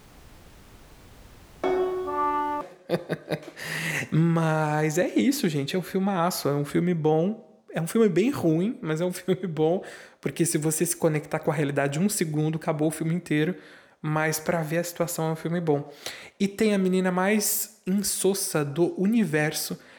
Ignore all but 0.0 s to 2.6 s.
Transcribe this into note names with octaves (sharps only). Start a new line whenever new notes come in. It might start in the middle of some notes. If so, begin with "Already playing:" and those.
F#4
D4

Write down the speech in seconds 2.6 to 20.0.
mas é isso, gente. É um filmaço. É um filme bom. É um filme bem ruim, mas é um filme bom. Porque se você se conectar com a realidade um segundo, acabou o filme inteiro. Mas para ver a situação é um filme bom. E tem a menina mais insossa do universo,